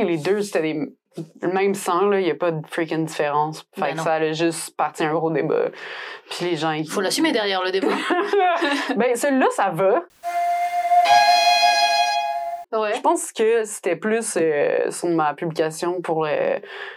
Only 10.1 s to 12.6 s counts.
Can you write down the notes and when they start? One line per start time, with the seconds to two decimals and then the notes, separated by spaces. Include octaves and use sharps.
10.25 F5
11.05 G#5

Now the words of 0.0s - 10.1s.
Les deux, c'était des, même sang, là, il n'y a pas de freaking différence. Fait Ben que non. ça allait juste partir un gros débat. Puis les gens, ils... Il faut l'assumer derrière le débat. ben celui-là, ça va.